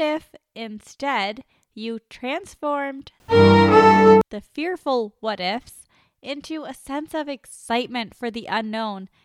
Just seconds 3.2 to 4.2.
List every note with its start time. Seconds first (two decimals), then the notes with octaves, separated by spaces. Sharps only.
3.31 G2 E3 A#4
3.70 A4